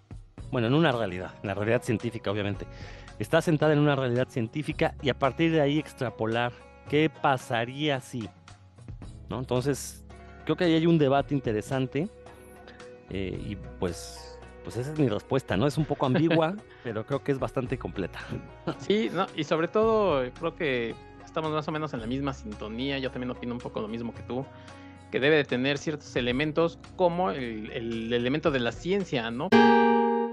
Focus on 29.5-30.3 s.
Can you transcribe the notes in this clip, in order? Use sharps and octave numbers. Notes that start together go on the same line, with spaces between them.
A#3 G4 G#4